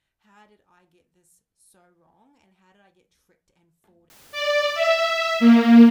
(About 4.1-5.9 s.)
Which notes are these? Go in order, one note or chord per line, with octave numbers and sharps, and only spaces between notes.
D5
E5
A#3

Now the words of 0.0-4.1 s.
how did I get this so wrong and how did I get tricked and fooled